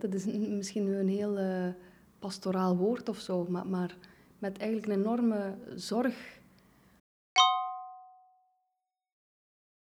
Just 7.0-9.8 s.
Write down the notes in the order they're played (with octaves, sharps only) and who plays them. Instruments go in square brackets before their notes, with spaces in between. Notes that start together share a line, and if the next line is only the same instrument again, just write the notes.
[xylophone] F#5 C6 D#6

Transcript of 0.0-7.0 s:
Dat is misschien een heel uh, pastoraal woord of zo, maar, maar met eigenlijk een enorme zorg.